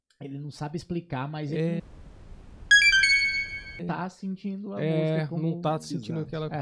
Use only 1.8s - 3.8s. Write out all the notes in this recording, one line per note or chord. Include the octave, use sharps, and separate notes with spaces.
G#6
D7
G6
C#7